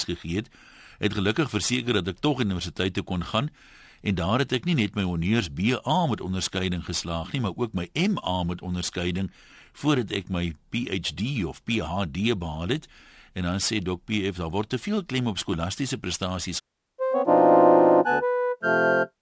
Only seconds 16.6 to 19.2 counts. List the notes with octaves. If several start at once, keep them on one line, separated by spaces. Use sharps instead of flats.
C5
B3 C4 C#5
B2 F3 C4 D4 D#4 F4
D2 B3 G#5 A5 F#6
B4
C3 F3 A3 F6 G6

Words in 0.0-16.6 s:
gegee het, het gelukkig verseker dat ek tog universiteit toe kon gaan en daar het ek nie net my honneurs BA met onderskeiding geslaag nie, maar ook my MA met onderskeiding voordat ek my PhD of PhD behaal het. En dan sê Dok PF daar word te veel klem op skolastiese prestasies